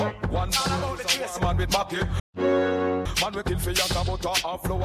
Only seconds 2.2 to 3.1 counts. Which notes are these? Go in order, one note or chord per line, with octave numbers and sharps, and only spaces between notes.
F#2 B3 F#4 C#5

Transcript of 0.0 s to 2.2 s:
One man is a man with Mackie.